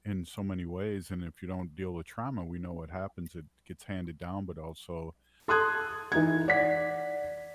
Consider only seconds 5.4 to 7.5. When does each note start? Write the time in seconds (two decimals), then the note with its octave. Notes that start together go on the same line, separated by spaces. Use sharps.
5.48 A4 C6 D#6 F#6 G#6
6.12 E3 D#4 G#6
6.48 D5 F#5 B6